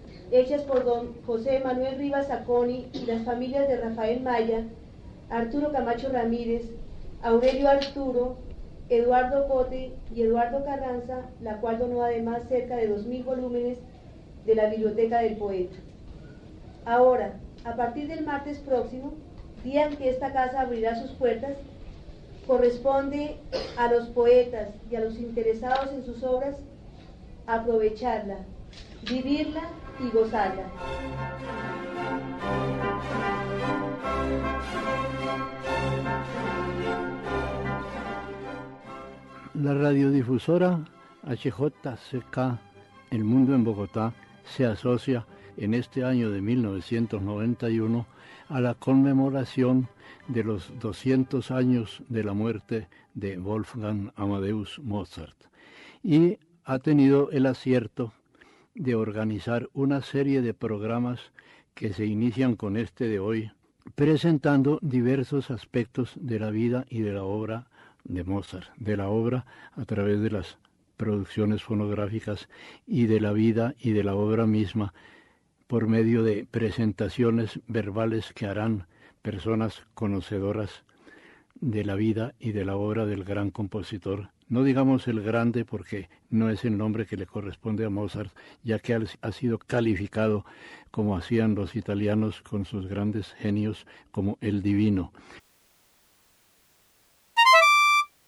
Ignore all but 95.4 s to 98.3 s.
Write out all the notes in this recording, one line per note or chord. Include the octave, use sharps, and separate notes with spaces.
A#5
C6
E5
D6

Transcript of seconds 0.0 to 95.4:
hechas por don José Manuel Rivas Saconi y las familias de Rafael Maya, Arturo Camacho Ramírez, Aurelio Arturo, Eduardo Cote y Eduardo Carranza, la cual donó además cerca de 2.000 volúmenes de la Biblioteca del Poeta. Ahora, a partir del martes próximo, día en que esta casa abrirá sus puertas, corresponde a los poetas y a los interesados en sus obras aprovecharla, vivirla y gozarla. La radiodifusora HJCK El Mundo en Bogotá se asocia en este año de 1991 a la conmemoración de los 200 años de la muerte de Wolfgang Amadeus Mozart y ha tenido el acierto de organizar una serie de programas que se inician con este de hoy presentando diversos aspectos de la vida y de la obra de Mozart, de la obra a través de las producciones fonográficas y de la vida y de la obra misma por medio de presentaciones verbales que harán personas conocedoras de la vida y de la obra del gran compositor. No digamos el grande porque no es el nombre que le corresponde a Mozart, ya que ha sido calificado como hacían los italianos con sus grandes genios como el divino.